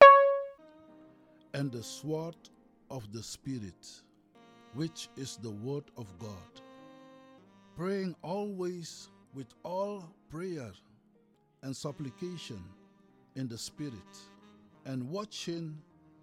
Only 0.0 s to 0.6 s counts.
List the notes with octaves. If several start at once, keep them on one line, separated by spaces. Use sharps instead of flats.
C#5